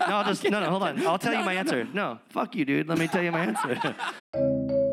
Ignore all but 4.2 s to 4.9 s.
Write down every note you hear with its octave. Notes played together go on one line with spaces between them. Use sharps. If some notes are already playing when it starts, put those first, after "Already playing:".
E2 C#3 E3 G#3 C4 C#5 D#5
C#5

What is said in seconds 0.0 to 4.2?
No, I'll just no, no. Hold on. I'll tell you my answer. No, fuck you, dude. Let me tell you my answer.